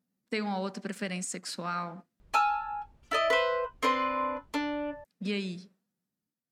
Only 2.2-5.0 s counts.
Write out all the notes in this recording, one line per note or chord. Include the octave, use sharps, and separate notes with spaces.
G#5 A5 E6 F6
E4 D5 D#5
B4 C5
C4 D4 B4 C6
D4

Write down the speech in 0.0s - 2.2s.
ter uma outra preferência sexual.